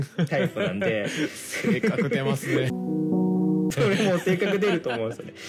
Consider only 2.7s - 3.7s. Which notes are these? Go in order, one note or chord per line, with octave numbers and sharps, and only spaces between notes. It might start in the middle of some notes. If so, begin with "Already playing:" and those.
Already playing: F#3 B3
D#3
F#3
D#3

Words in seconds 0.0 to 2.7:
タイプなんで、 性格出ますね。